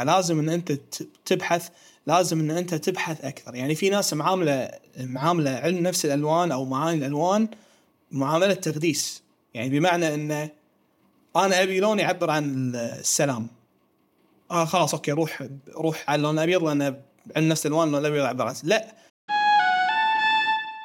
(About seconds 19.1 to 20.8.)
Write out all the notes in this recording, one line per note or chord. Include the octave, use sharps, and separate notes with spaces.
G#5
F#5
A5
A5